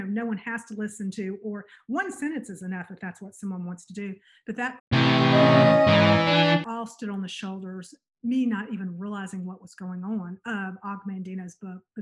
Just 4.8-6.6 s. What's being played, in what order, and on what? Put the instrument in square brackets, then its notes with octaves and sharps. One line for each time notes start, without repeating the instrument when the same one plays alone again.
[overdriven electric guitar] A2 E3 [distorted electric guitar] C3
[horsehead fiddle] C#4 D#5
[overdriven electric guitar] G#2 [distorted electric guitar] E3
[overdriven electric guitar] D4